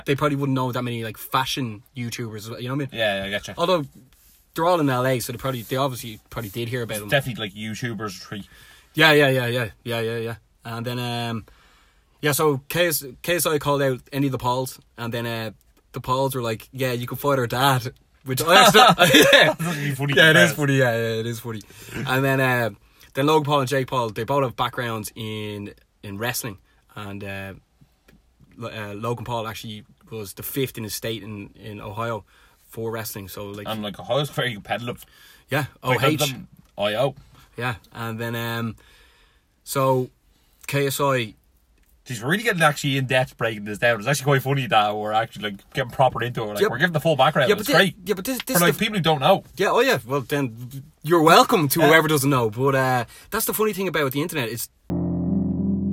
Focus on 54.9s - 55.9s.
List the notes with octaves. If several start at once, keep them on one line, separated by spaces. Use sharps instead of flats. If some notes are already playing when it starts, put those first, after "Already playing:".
Already playing: F2 C3 F3 D4
G3
G3